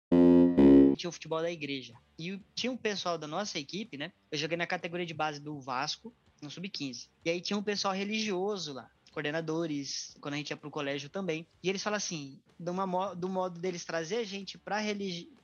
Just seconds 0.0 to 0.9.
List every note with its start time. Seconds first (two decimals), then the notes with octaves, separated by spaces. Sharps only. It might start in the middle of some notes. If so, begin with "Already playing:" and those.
0.11 F2
0.57 C#2